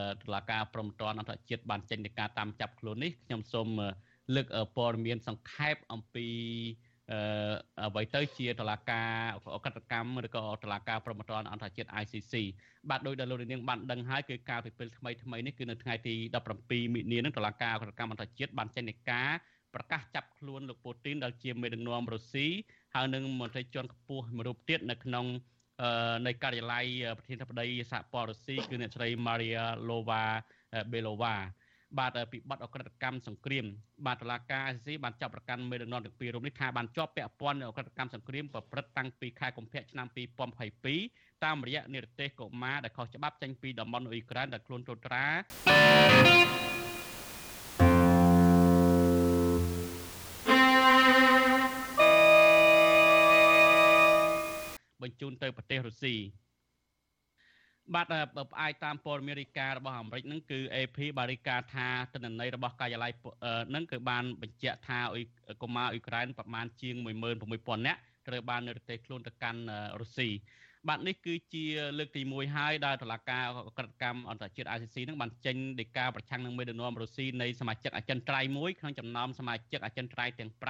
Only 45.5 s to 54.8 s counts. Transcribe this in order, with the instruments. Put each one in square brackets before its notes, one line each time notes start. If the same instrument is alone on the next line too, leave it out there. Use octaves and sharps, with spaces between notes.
[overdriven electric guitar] F#4 D5
G#2 C3
F4
[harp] F2 C4 G5
[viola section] C4
[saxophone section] E3 D5 D#5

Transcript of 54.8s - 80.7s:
បញ្ជូនទៅប្រទេសរុស្ស៊ីបាទ ផ្អែកតាមព័ត៌មានរាយការណ៍របស់អាមេរិកហ្នឹងគឺ AP បានរាយការណ៍ថាទិន្នន័យរបស់ការិយាល័យ ហ្នឹងគឺបានបញ្ជាក់ថាកុមារអ៊ុយក្រែនប្រមាណជាង 16000នាក់ត្រូវបាននៅប្រទេសខ្លួនទៅកាន់ រុស្ស៊ីបាទនេះគឺជា លើកទី1ហើយដែលតុលាការ ក្រិតកម្មអន្តរជាតិ ICC នឹងបានចេញដីកាប្រឆាំងនឹងមេដឹកនាំរុស្ស៊ីនៃសមាជិកអចិន្ត្រៃយ៍មួយក្នុងចំណោមសមាជិកអចិន្ត្រៃយ៍ទាំង